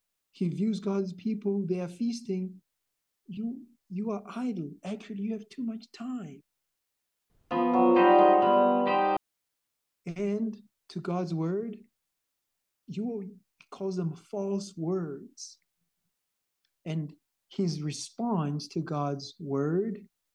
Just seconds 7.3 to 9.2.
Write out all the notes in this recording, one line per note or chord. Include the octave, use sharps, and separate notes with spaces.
F3 B3
F#3
G3 D#4 G4 C5
G#3
G3 B3
D#4 G4 C5